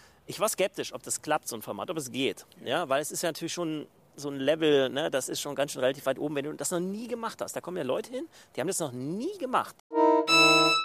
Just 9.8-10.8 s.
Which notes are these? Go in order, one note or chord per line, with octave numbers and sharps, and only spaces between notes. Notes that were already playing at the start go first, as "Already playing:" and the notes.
D#4 E4 A#4
D#3 E4 E6